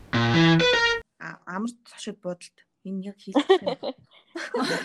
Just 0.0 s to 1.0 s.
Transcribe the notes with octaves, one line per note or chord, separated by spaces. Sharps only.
A#2
E3
B4
A#4 A#5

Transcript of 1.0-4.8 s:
амар цошид буудалд энэ яг хийлээ.